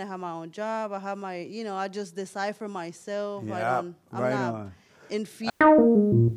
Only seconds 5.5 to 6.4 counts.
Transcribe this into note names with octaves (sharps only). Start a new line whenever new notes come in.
D#4
A#3
G#3
A#2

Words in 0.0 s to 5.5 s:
I have my own job. I have my. You know, I just decide for myself. I Yeah, don't. I'm right not on. in fear.